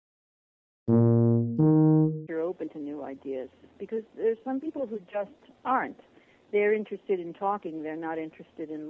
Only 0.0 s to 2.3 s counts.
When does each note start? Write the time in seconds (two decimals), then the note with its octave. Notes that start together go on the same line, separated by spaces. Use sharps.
0.88 A#2
1.58 D#3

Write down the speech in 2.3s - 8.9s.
you're open to new ideas. Because there's some people who just aren't. They're interested in talking, they're not interested in